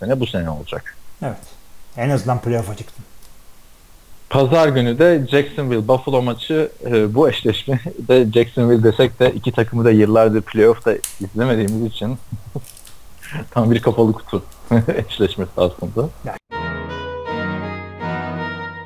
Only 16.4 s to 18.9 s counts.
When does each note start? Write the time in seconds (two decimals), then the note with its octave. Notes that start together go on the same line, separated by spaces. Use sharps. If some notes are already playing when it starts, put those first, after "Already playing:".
16.52 E2 C#3 E3 G#3 A#4
16.89 B4
17.26 F#2 D#3 F#3 A#3 D#4 A#4
17.62 G#4
17.99 F#2 E3 B3 D#4 A#4
18.37 A#4